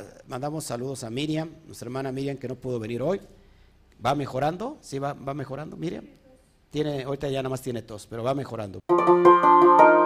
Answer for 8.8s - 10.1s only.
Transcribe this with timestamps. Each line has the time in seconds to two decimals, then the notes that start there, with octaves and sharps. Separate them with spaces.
8.89 F3
8.98 D5
9.07 F3
9.25 F3 C5
9.43 D4
9.61 F3
9.79 D#4 A#4